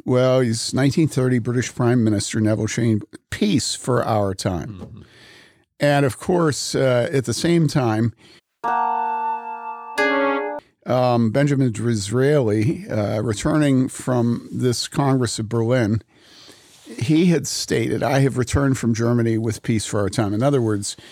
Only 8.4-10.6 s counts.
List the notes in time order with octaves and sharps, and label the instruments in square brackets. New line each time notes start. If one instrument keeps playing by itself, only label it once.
[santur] A#3 F#5 [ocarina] A5
[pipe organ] C#4 [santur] D4 [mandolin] G#4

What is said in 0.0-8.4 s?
Well, he's 1930 British Prime Minister Neville Chamberlain, peace for our time. And of course, uh, at the same time,